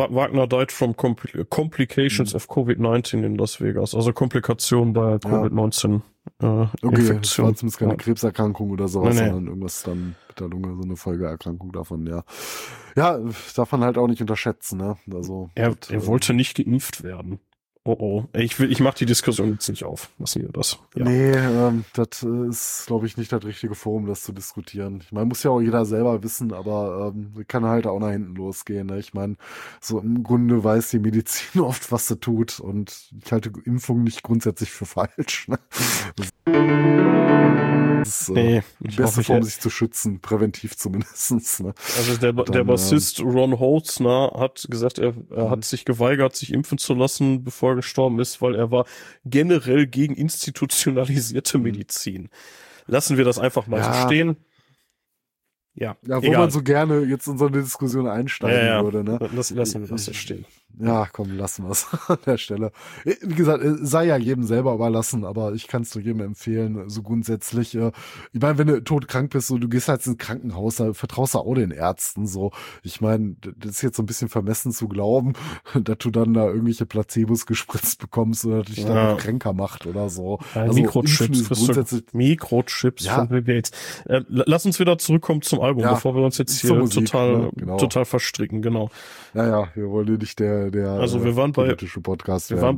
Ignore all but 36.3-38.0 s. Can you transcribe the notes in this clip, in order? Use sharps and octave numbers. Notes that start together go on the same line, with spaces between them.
E3
D3
D3
E3
F#3
B3
A3
D3
B2
D3
B2
D3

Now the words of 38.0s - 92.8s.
ist äh, Nee, die beste hoffe, Form, ich- sich zu schützen, präventiv zumindestens. Ne? Also der, der Dann, Bassist Ron Holzner hat gesagt, er, er Mhm. hat sich geweigert, sich impfen zu lassen, bevor er gestorben ist, weil er war generell gegen institutionalisierte Mhm. Medizin. Lassen wir das einfach mal Ja. so stehen. Ja, Ja, wo egal. man so gerne jetzt in so eine Diskussion einsteigen ja, ja. würde. Ne? Lass, lassen wir das so stehen. Ja, komm, lassen wir's an der Stelle. Wie gesagt, äh, sei ja jedem selber überlassen, aber ich kann es nur jedem empfehlen, so grundsätzlich. äh, Ich meine, wenn du todkrank bist, so du gehst halt ins Krankenhaus, da vertraust du auch den Ärzten. So, ich meine, das ist jetzt so ein bisschen vermessen zu glauben, dass du dann da irgendwelche Placebos gespritzt bekommst oder dich dann Ja. noch kränker macht oder so. Ja, Also, Mikrochips, grundsätzlich Mikrochips Ja. von Bill Gates. Äh, la- lass uns wieder zurückkommen zum Album, Ja, bevor wir uns jetzt hier Musik, total, ne, genau. total verstricken, genau. Naja, wir wollen nicht der, der Also wir äh, waren bei- politische Podcast Wir werden, waren